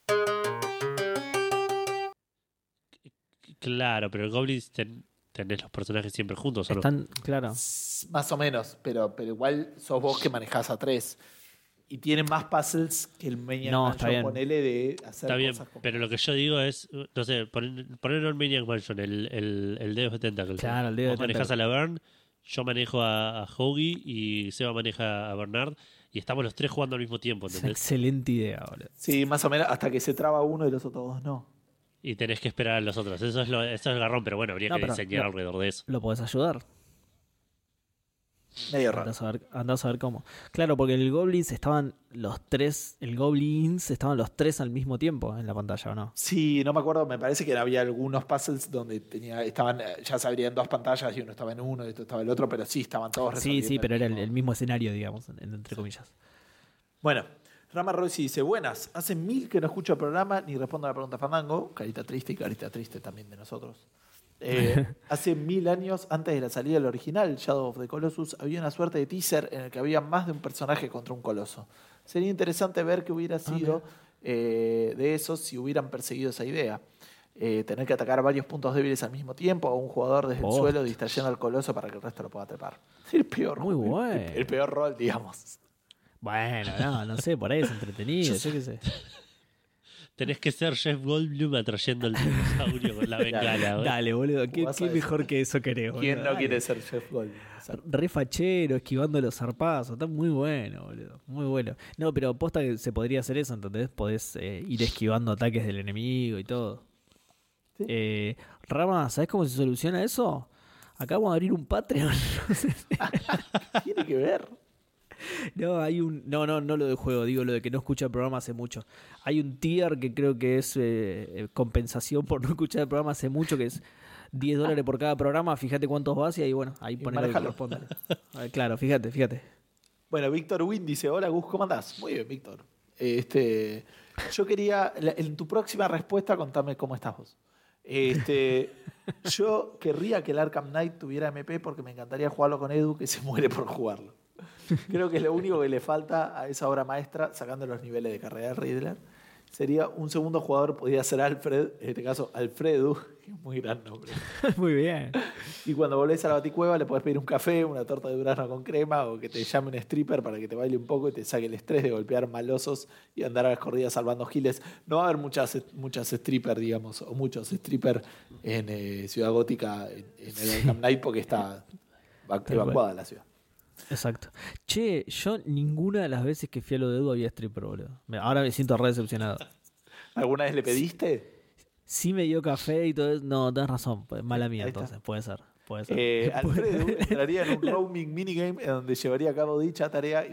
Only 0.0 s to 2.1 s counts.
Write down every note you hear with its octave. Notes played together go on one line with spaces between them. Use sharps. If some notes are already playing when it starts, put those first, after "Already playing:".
G#3
G#3
A#2
G4
C#3
G3
C#4
G4
G4
G4
G4